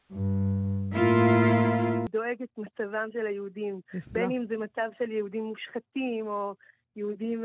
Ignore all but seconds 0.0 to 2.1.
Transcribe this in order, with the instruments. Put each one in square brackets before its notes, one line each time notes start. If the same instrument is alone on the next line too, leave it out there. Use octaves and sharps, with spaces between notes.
[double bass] G2
[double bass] A2 A#3 [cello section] E4 F4